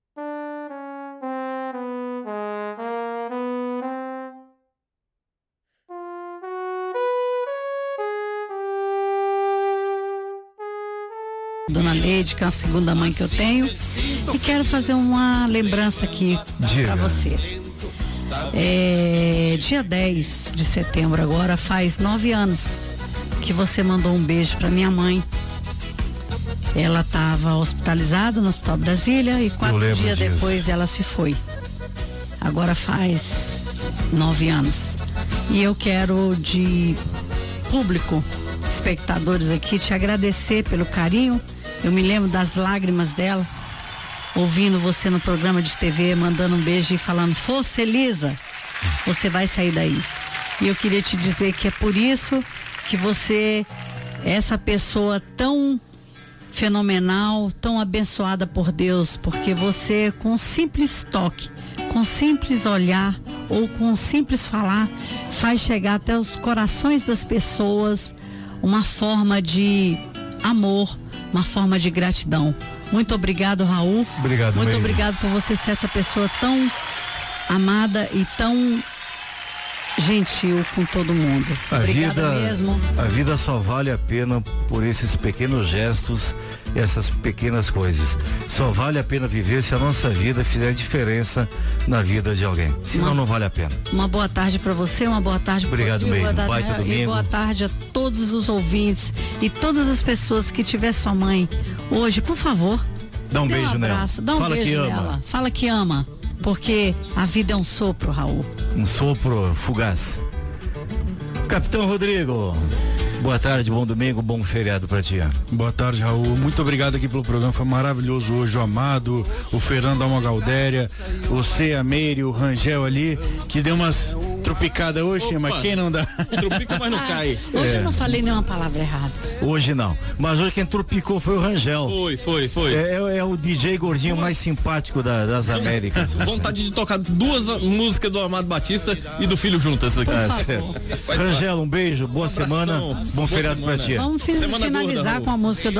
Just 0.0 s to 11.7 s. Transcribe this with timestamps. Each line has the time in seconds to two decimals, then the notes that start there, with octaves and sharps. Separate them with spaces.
0.18 D4
0.70 C#4
1.22 C4
1.73 B3
2.26 G#3
2.78 A#3
3.30 B3
3.82 C4
5.90 F4
6.43 F#4
6.95 B4
7.47 C#5
7.99 G#4
8.51 G4
10.60 G#4
11.12 A4